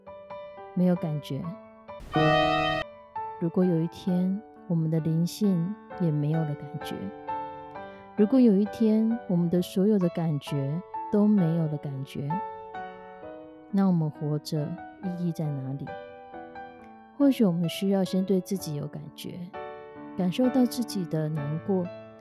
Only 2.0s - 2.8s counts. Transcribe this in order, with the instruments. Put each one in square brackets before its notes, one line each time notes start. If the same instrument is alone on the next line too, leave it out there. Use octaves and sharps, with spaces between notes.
[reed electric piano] D#3 F#5 D6 [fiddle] D#5 E5